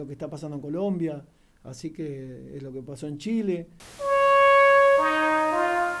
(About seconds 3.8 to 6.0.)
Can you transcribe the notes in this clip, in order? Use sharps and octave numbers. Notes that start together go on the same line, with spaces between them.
C#5
D#4
F4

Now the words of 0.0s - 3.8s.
que está pasando en Colombia, así que es lo que pasó en Chile.